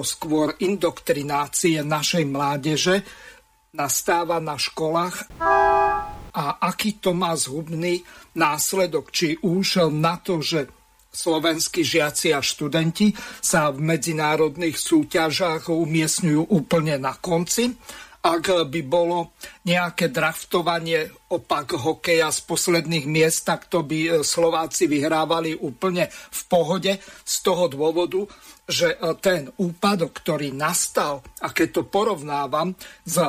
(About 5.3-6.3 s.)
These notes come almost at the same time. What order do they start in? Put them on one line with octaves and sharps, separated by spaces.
E4 G4 G#5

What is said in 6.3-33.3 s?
a aký to má zhubný následok, či už na to, že slovenskí žiaci a študenti sa v medzinárodných súťažách umiestňujú úplne na konci. Ak by bolo nejaké draftovanie opak hokeja z posledných miest, tak to by Slováci vyhrávali úplne v pohode z toho dôvodu, že e, ten úpadok, ktorý nastal, a keď to porovnávam s